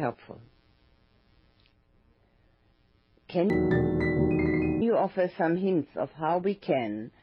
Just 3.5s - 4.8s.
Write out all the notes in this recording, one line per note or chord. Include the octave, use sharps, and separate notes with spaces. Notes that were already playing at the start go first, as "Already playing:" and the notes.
Already playing: E1 D#2 D#3 F#3 B6
E1 A6
B6
D#2 D#3 F#3
D#7
C7
B6
C7
D#7